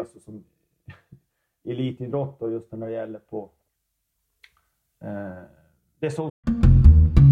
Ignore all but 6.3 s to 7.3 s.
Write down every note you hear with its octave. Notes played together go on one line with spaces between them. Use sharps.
A#3
F1
D#2
C#3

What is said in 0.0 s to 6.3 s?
alltså som elitidrott och just när det gäller på... Eh, det står